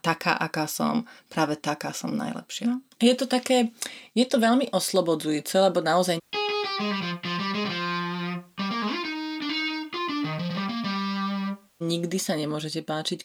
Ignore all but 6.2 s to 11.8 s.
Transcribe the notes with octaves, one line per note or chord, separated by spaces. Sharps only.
G#4
G#4
G4
G#3
G3
F3
F3
G3
G#3
G3
F3
G3
A#3
G#3
F4
D#4
D4
D#4
F4
D4
D#3
F3
F3
G3
A#3
G3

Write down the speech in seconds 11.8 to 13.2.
nikdy sa nemôžete páčiť